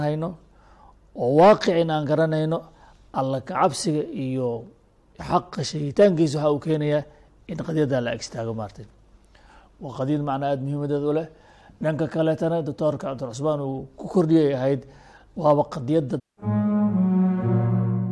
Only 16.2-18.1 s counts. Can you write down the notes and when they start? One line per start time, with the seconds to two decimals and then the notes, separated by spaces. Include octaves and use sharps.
16.41 A2 G#3
16.91 F#3
17.40 A#2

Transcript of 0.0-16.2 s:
hayno oo waaqicin aan garanayno alla kacabsiga iyo xaqa sheegitaankiisa waxa uu keenayaa in qadiyadda la agstaago maartay waa qadiyad macnaa aada muhiimadeed u leh dhanka kaleetana doctoorka cabdiraxmaan uu ku kordhiyay ahayd waaba qadiyadda